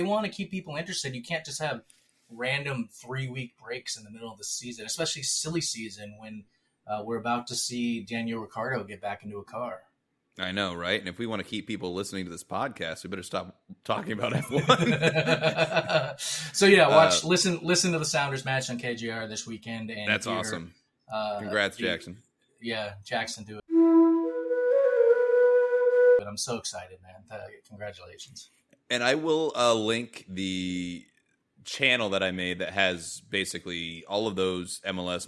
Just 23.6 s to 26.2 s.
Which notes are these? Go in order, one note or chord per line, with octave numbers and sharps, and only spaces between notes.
E4
B4
B4
C#5
B4
A#4
B4
B4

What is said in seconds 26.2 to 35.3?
it. I'm so excited, man. Uh, congratulations. And I will uh, link the channel that I made that has basically all of those MLS